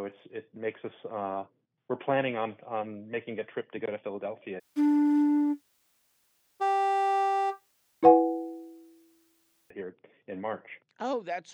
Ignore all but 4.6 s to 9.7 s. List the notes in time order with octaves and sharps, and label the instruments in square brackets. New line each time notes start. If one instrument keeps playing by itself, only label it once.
[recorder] D4
[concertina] G4
[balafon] E4 B4 F#5 G#5